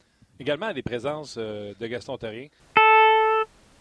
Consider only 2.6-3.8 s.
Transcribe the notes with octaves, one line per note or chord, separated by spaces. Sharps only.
A4